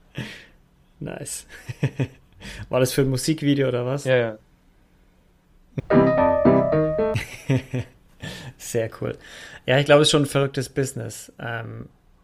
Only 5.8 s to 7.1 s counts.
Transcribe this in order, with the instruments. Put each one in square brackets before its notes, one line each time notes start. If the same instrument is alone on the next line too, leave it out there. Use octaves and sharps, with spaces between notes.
[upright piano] C3 E3 G3 [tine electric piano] D#5
[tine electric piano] D#5
[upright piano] F2 [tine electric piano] D5
[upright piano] C3 E3 G3 [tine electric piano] E5
[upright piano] D#3 [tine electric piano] D#5
[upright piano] A3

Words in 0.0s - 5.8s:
nice. War das für ein Musikvideo oder was? Ja, ja.